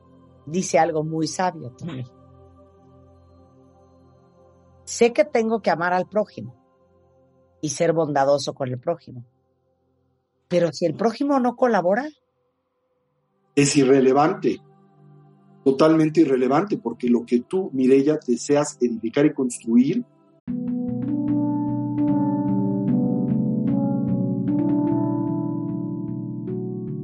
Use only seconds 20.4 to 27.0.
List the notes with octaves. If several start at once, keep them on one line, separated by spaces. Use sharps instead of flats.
D3 F#3 A3 B3
B3
B2 A3
C#4
D4
B2 F#3 A3 D4
B2 A3
D4
C#3 G3 C#4
B2 G3
C#3 F#3 A3 B3
C#3 F#3 A3
B2 G3 C#4
B2 F#3 A3
D3 A3 D4
E4
D4
B2 G3 E4
C#3 E3 G3
C#3 F#3 A3
B2 A3
B2 F#3 A3 F#4
D3